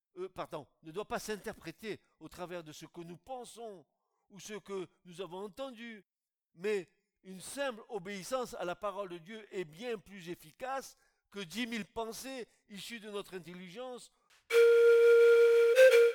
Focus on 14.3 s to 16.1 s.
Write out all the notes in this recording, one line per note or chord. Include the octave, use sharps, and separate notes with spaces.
A#4
C5
A#4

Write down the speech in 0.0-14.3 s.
euh, pardon, ne doit pas s'interpréter au travers de ce que nous pensons ou ce que nous avons entendu, mais une simple obéissance à la parole de Dieu est bien plus efficace que dix mille pensées issues de notre intelligence,